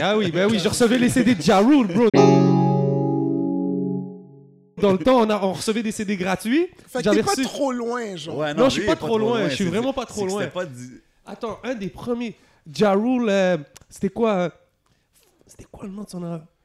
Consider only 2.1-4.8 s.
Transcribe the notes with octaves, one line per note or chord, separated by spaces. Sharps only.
C#3 F#3 C#4 E4 G4 G#4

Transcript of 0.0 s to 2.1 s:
Ah oui, ben oui. Je recevais les CD de Ja Rule, bro.